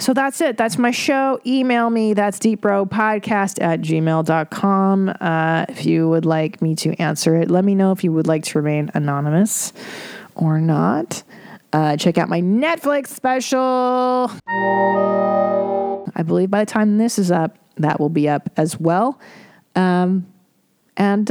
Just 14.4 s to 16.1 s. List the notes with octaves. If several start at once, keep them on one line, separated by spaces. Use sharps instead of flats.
A#2 G3 A#5
D#5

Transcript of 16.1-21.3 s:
I believe by the time this is up, that will be up as well. Um, and